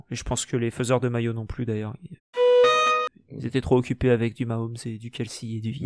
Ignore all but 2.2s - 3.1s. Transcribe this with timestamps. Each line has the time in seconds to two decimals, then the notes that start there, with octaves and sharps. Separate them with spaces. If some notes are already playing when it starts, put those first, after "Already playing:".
2.35 B4
2.64 D#5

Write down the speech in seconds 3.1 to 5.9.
Ils étaient trop occupés avec du Mahomes et du Kelsey et du Hill.